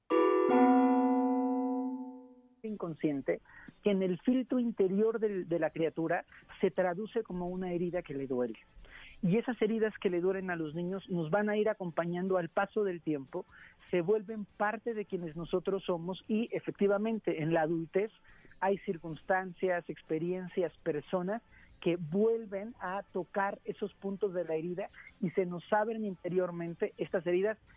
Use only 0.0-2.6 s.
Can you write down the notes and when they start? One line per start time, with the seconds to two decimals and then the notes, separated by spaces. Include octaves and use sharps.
0.10 E4 F#4 G#4 B4 B5 D6
0.49 B3 C4 B4 F#5 A5 B5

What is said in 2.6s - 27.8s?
inconsciente que en el filtro interior del- de la criatura se traduce como una herida que le duele. Y esas heridas que le duelen a los niños nos van a ir acompañando al paso del tiempo, se vuelven parte de quienes nosotros somos y efectivamente en la adultez hay circunstancias, experiencias, personas que vuelven a tocar esos puntos de la herida y se nos abren interiormente estas heridas